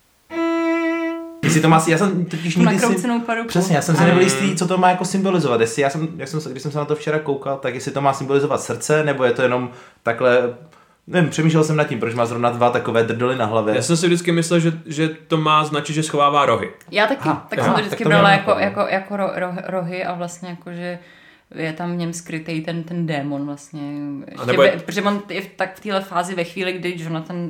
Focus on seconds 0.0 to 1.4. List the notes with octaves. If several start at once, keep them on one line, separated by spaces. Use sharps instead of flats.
E4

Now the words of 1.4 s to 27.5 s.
jestli to má, já jsem totiž nikdy si, přesně, já jsem si nebyl jistý, co to má jako symbolizovat, jestli já jsem, jak jsem, když jsem se na to včera koukal, tak jestli to má symbolizovat srdce, nebo je to jenom takhle Nevím, přemýšlel jsem nad tím, proč má zrovna dva takové drdoly na hlavě. Já jsem si vždycky myslel, že, že to má značit, že schovává rohy. Já taky, Aha, tak aha, jsem to vždycky brala jako, jako, jako ro, ro, rohy a vlastně jako, že je tam v něm skrytý ten, ten démon vlastně. Ještě nebo je- protože on je v- tak v téhle fázi ve chvíli, kdy Jonathan